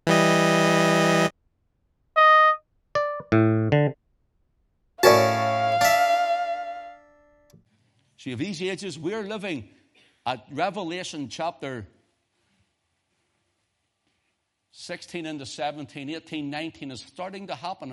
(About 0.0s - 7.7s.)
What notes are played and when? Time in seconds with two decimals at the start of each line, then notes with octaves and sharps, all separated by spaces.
0.07 E3 G3 D#5
2.17 D#5
2.95 D5
3.32 A2
3.72 D3
5.03 A2 C#4 F#4 A#4 D5 F5 A5
5.81 D4 E5